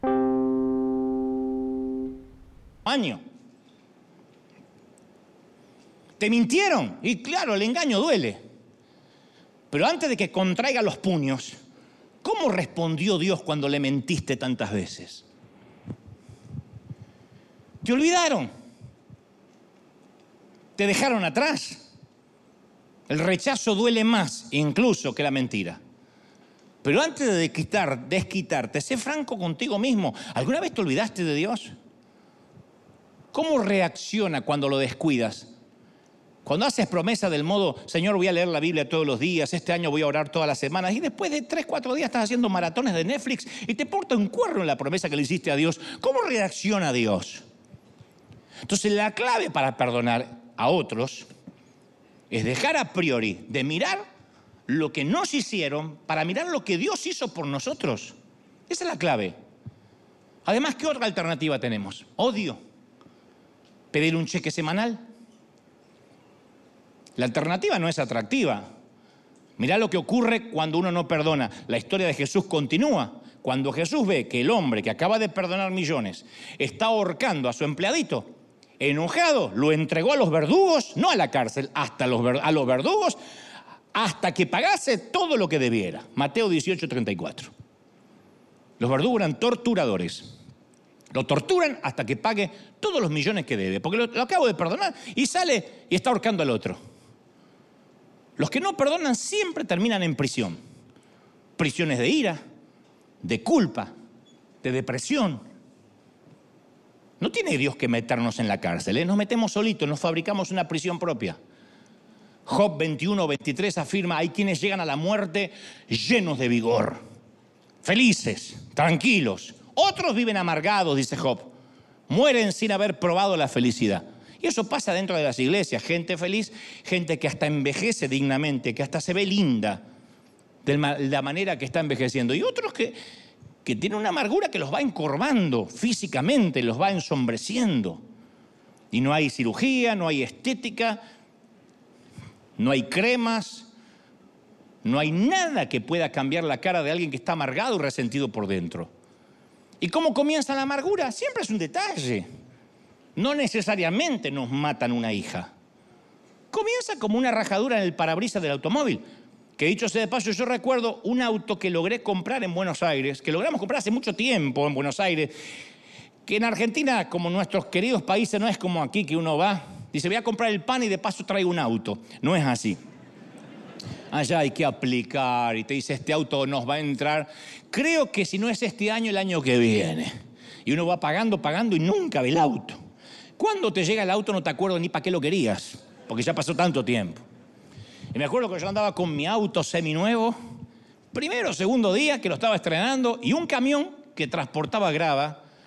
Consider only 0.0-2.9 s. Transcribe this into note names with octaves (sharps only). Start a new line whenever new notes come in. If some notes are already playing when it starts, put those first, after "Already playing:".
C4 G4